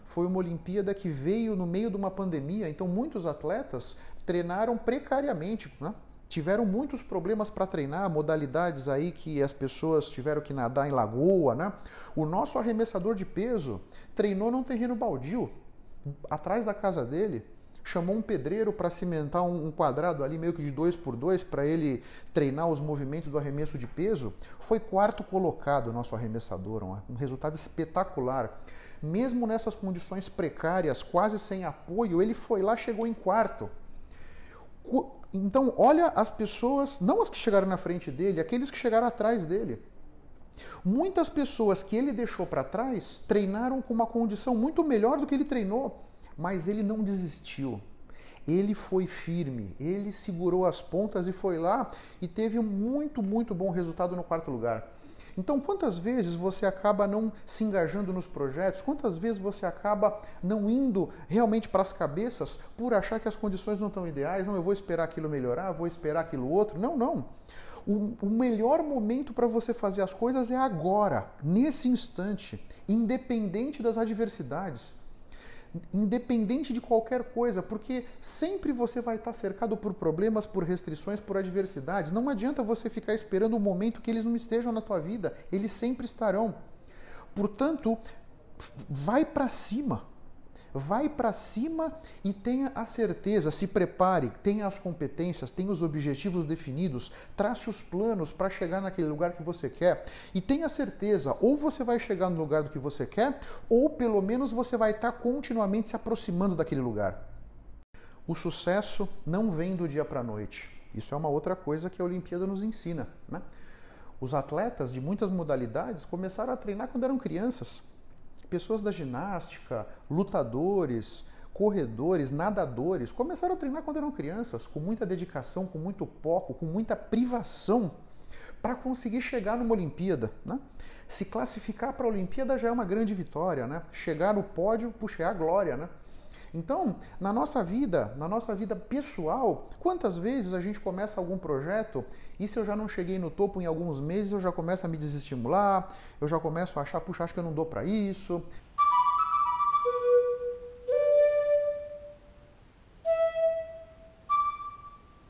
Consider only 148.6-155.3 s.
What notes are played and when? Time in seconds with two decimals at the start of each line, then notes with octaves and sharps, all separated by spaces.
148.78 D6
148.91 B5
149.05 D6
149.18 E6
149.32 D6
149.45 B5
149.58 D6
149.72 D6
149.85 B4
150.88 B4
150.92 D5
153.05 E5
154.30 D6